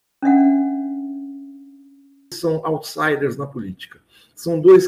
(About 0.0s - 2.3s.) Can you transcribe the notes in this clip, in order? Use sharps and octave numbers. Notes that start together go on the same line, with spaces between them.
C#4 D4 E5 F#5